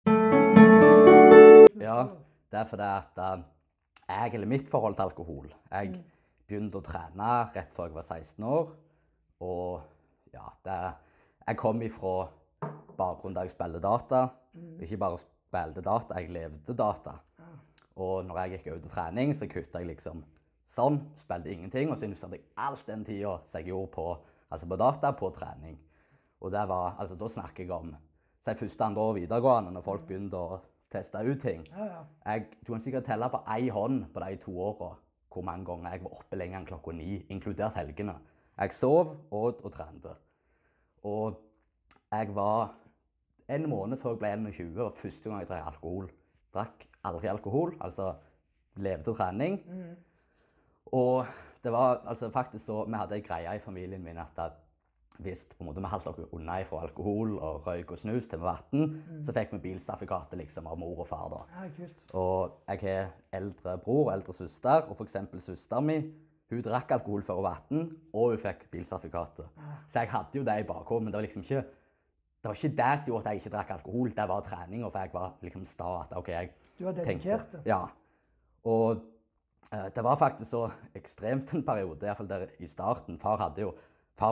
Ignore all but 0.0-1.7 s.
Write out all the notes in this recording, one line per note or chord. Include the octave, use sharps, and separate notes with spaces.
A3
C#4
A3
D4
F#4
A4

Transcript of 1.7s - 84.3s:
kult. ja, det. er fordi at uh, jeg, eller mitt forhold til alkohol Jeg begynte å trene rett før jeg var 16 år. Og ja, det, jeg kom ifra bakgrunn der jeg spilte data. Ikke bare spilte data, jeg levde data. Og når jeg gikk ut til trening, så kutta jeg liksom sånn. Spilte ingenting. Og så investerte jeg alt den tida som jeg gjorde på, altså på data, på trening. Og det var, altså da snakker jeg om si første, andre år videregående, når folk begynte å teste ut ting. Jeg, du kan sikkert telle på én hånd på de to åra hvor mange ganger jeg var oppe lenger enn klokka ni, inkludert helgene. Jeg sov, åt og trente. Og jeg var en måned før jeg ble 21, var første gang jeg drakk alkohol. Drakk aldri alkohol, altså leve til trening. Og det var altså faktisk så, vi hadde en greie i familien min at, hvis på en måte, vi holdt oss unna fra alkohol og røyk og snus til vi var 18, så fikk vi bilsertifikatet liksom, av mor og far. da. ja, kult. Og jeg har eldre bror og eldre søster, og f.eks. søsteren min hun drakk alkohol før hun var 18, og hun fikk bilsertifikatet. Så jeg hadde jo det i bakhodet, men det var liksom ikke det var ikke det som gjorde at jeg ikke drakk alkohol, det var treninga. For jeg var liksom sta at OK, jeg Du var dedikert, tenkte- Ja. Og uh, det var faktisk så ekstremt en periode, i hvert fall der i starten. Far jo Far